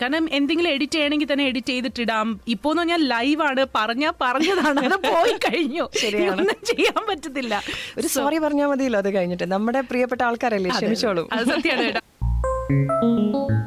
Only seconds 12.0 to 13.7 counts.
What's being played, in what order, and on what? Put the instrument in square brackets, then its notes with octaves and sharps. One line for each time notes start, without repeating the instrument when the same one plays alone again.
[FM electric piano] A#1
C5
C#3
E5
A#3
G#3
C#4
A2